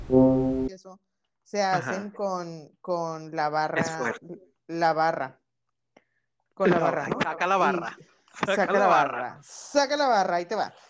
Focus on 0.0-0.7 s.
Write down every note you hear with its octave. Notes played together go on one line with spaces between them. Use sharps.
C3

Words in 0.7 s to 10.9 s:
eso se hacen con, con la barra, la barra, con la barra, ¿no? saca la Y- barra. Saca, la barra. saca la barra, ahí te va.